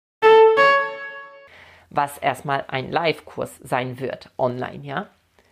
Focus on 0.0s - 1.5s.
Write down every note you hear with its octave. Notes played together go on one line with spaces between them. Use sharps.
A4
C#5